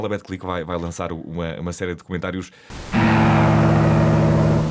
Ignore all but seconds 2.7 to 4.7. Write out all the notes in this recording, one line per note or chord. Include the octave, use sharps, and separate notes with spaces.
D#2 A2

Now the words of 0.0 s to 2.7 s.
a BetClick vai, vai lançar uma, uma série de comentários